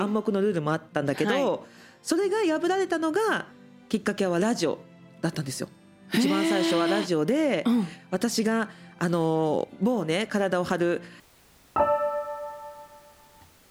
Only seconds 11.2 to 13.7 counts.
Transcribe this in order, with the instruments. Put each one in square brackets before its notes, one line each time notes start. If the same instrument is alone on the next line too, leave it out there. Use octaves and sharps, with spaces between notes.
[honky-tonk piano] D5 A5 E6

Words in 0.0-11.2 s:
暗黙のルールもあったんだけど、はい。それが破られたのがきっかけはラジオだったんですよ。一番最初はラジオで、うん。私があの某ね体を張る